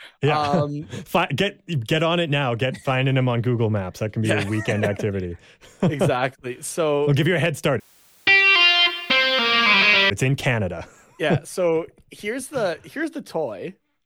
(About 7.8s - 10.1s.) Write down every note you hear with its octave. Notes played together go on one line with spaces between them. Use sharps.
G4
F4
C4
A#3
G#3
G3
G#3
G3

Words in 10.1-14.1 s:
It's in Canada. Yeah, so here's the here's the toy.